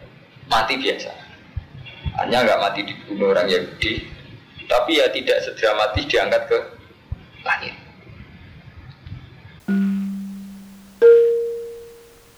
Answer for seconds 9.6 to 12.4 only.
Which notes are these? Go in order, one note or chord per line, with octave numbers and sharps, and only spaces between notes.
G3
A#4